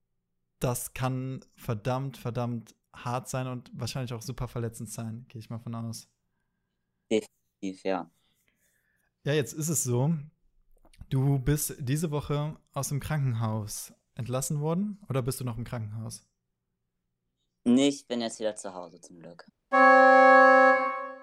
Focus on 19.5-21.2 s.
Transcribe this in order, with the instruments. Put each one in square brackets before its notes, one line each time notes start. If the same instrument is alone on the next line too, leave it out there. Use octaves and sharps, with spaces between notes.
[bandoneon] C4 C#5